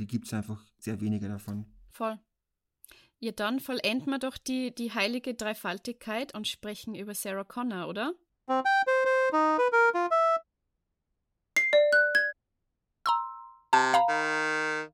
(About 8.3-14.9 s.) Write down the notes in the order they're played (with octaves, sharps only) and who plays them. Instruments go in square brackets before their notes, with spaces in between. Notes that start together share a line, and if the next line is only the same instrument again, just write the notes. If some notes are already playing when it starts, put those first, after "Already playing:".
[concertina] C4
G5
C5
C5
D#4
B4
A#4
F4
E5
[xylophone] C7
D5
F#6
G#6
[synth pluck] A#5 C6 E6
[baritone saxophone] C3 [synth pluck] A5
[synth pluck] F5 A#5 B5
[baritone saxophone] D#3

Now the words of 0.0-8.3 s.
die gibt es einfach sehr wenige davon. Voll. Ja, dann vollenden wir doch die, die heilige Dreifaltigkeit und sprechen über Sarah Connor, oder?